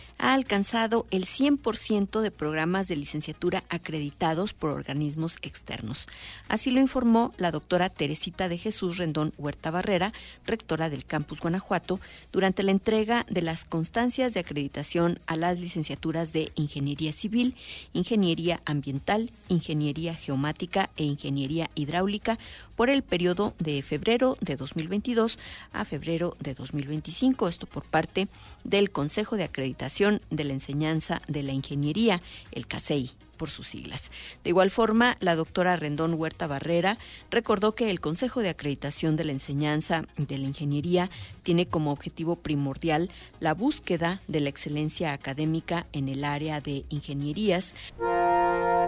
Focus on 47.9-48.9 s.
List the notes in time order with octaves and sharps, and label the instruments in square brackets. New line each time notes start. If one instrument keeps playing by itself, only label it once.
[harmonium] F3 F4 A#4